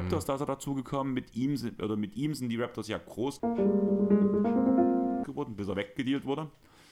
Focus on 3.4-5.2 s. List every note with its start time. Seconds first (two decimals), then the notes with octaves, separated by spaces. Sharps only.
3.43 A#3
3.58 G3
3.65 G#3
3.88 G3
3.99 G#3
4.10 G#3
4.22 G#3
4.34 G#3
4.44 A#3
4.56 C4
4.66 C4
4.77 F4